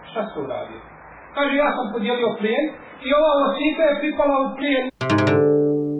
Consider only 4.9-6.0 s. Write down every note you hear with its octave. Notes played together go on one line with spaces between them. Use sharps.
C3
G#2
C3
D3